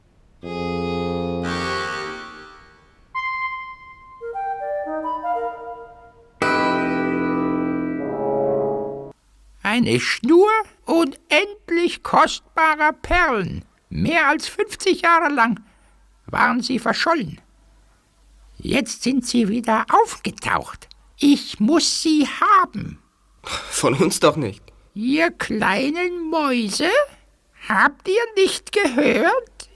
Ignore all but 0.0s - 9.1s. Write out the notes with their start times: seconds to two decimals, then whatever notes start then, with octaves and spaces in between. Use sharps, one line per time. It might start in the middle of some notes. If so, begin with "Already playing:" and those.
0.44 F2 G#4
1.43 D#2 G4 C#6
3.14 C6
4.21 A#4
4.34 G5
4.60 D5
4.85 D#4
5.04 B5
5.23 F5
5.35 A#4
6.42 F1 E4 G4 B4 D#5
7.99 A1 G#2 C#3